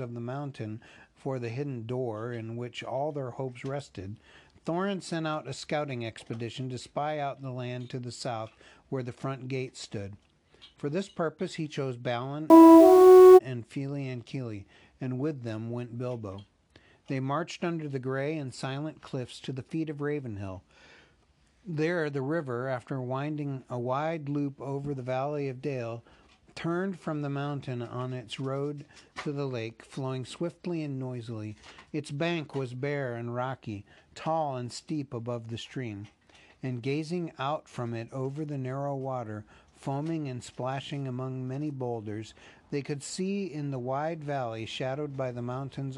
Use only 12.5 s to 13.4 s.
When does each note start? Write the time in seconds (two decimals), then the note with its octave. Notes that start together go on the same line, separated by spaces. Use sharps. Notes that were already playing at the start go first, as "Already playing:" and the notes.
Already playing: E4
12.82 F#4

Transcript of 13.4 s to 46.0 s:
and Fili and Kili, and with them went Bilbo. They marched under the gray and silent cliffs to the feet of Ravenhill. There the river, after winding a wide loop over the valley of Dale, turned from the mountain on its road to the lake, flowing swiftly and noisily. Its bank was bare and rocky, tall and steep above the stream, and gazing out from it over the narrow water, foaming and splashing among many boulders, they could see in the wide valley, shadowed by the mountain's